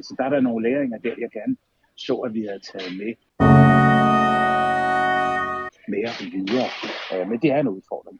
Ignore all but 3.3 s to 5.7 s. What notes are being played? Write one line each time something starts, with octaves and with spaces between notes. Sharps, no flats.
F#1 A3 F#4 D#5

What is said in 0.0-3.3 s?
Så der er der nogle læringer der, jeg gerne så, at vi havde taget med